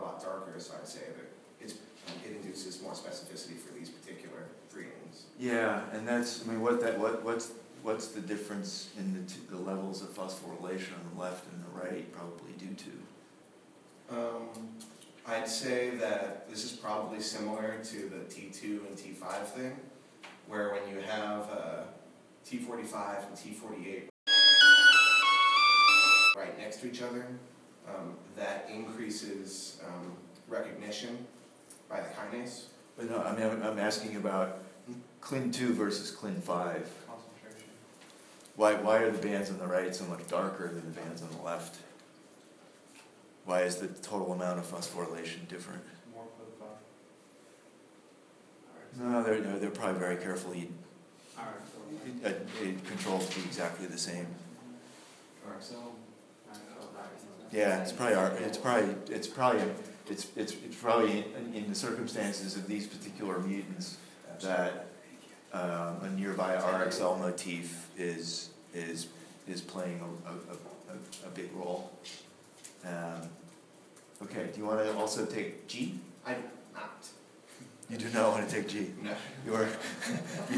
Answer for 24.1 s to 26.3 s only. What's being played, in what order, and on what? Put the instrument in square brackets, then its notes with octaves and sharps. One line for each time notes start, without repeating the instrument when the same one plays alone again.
[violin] G#6
F#6
E6
C#6
D6
E6